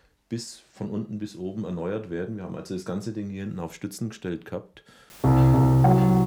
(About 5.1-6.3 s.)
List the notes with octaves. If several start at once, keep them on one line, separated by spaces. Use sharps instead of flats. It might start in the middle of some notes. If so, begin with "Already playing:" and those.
C2
C2
F#3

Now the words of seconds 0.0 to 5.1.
bis von unten bis oben erneuert werden. Wir haben also das ganze Ding hier hinten auf Stützen gestellt gehabt